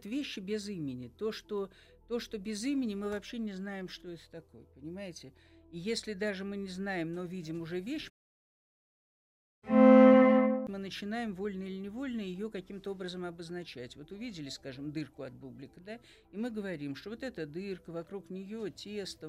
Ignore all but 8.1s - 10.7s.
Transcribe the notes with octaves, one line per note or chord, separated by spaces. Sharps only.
A3 C4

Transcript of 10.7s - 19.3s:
мы начинаем вольно или невольно ее каким-то образом обозначать. Вот увидели, скажем, дырку от бублика, да, и мы говорим, что вот эта дырка, вокруг нее тесто,